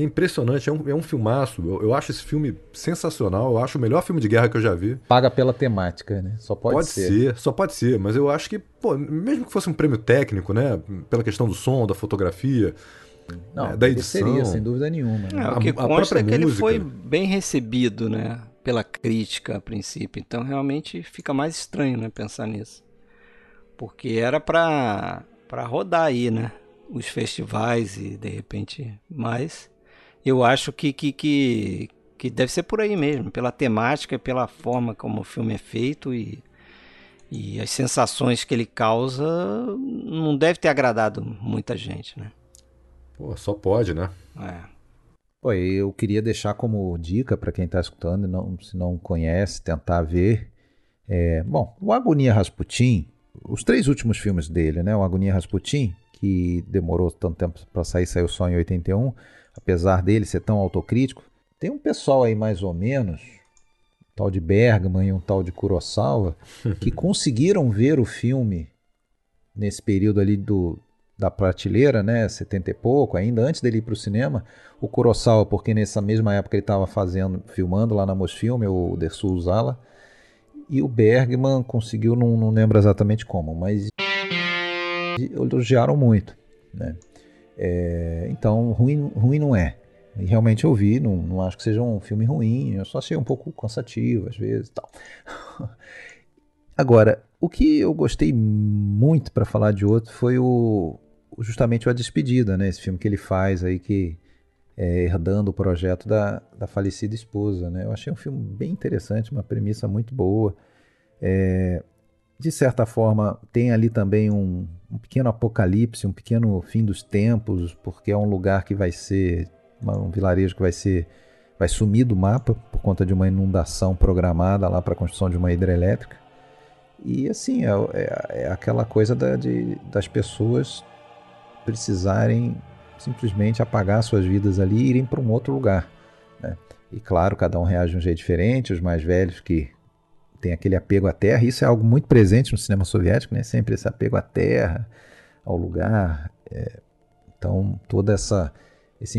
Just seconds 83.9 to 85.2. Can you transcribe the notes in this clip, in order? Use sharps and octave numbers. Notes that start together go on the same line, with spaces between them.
G3
F3